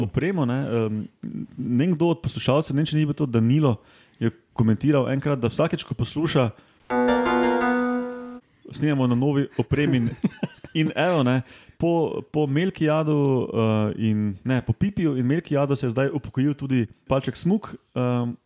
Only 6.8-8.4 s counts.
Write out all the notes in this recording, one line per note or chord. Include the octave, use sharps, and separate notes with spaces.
B2
A#3 D5
B2 F4
A#3
B3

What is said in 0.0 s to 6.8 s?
opremo. Ne? Um, nekdo od poslušalcev, ne če ni bilo to Danilo, je komentiral enkrat, da vsakeč, ko posluša,